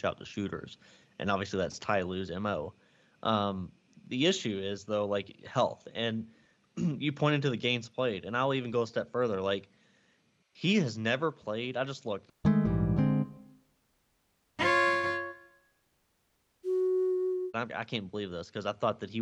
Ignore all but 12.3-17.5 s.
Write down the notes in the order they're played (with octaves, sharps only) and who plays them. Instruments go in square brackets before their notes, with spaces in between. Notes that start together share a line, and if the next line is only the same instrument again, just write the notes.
[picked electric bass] D#3 G#3 A3
A#1 G#2 E3 G3
D3 G#3 C4
[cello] F4 C#5
[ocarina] F#4